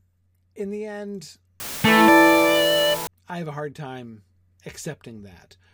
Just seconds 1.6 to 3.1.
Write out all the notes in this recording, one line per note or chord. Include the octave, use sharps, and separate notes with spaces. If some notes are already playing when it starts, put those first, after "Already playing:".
E3 A3 A4 A5
D5